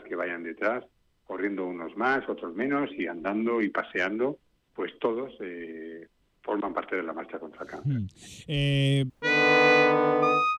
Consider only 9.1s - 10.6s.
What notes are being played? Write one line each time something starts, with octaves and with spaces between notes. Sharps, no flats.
D3 D#3 B3 B4
D#6